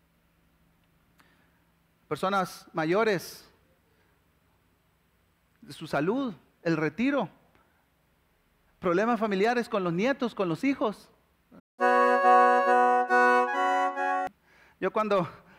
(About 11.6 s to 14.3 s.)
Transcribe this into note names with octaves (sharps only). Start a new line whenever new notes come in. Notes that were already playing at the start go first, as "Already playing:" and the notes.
B3 F#4 C#5
B3 F#4
B3 F#4
B3 F#4 F#5
G#5
C#4 F#4 B5
C#4 F#4 G#5